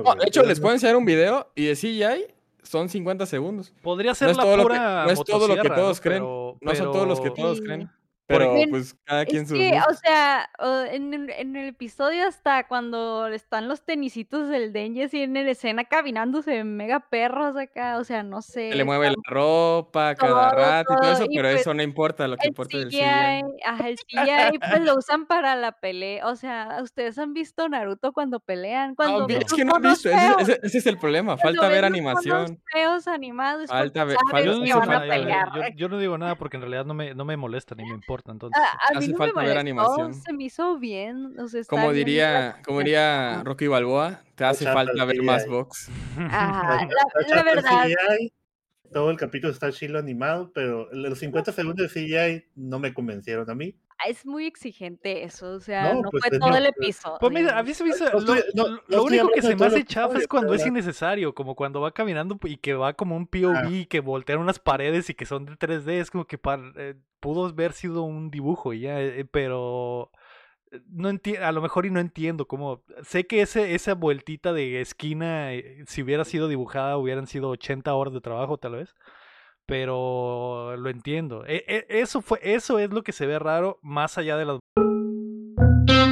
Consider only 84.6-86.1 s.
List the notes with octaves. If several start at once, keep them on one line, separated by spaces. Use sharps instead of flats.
A3 G#4
E2 A#2 B3
C4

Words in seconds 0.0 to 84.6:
No, de hecho, les puedo enseñar un video y de CGI son 50 segundos. podría ser es la que- pura no es todo lo que todos ¿no? creen. Pero- No son todos los que todos Sí. creen. Pero pues cada quien Es sus que, o gustos. sea, o- en el, en el episodio hasta cuando están los tenisitos del Denji así en la escena caminando, se ven mega perros acá, o sea, no sé. Se le mueve está- la ropa cada todo, rato y todo todo, eso, y pero pues eso no importa, lo que El importa es el CGI, ajá, el CGI, pues lo usan para la pelea. O sea, ¿ustedes han visto Naruto cuando pelean? Cuando No, es que no han visto, ese, feos, ese- ese es el problema, falta ver animación. feos animados, es Falta ver- falta- Yo no, yo, yo no digo nada porque en realidad no me, no me molesta ni me importa, entonces. A, a mí Hace no me falta ver molestó, animación. se me hizo bien, o sea, está Como bien diría, como diría. Rocky Balboa, te hace falta ver más box. Ajá, Está la, la verdad, CGI, todo el capítulo está chilo animado, pero los 50 segundos de CGI no me convencieron a mí. Es muy exigente eso, o sea, no, No, pues, fue todo el episodio. Pues mira, a mí se me hizo. No Lo, lo- único que se me hace chafa es cuando es innecesario, como cuando va caminando y que va como un POV y que voltean unas paredes y que son de 3D. Es como que par- eh, pudo haber sido un dibujo y ya, eh, pero. eh, No entiendo, a lo mejor y no entiendo cómo. Sé que ese, esa vueltita de esquina, si hubiera sido dibujada, hubieran sido 80 horas de trabajo, tal vez. Pero lo entiendo. E- e- eso fue, eso es lo que se ve raro más allá de las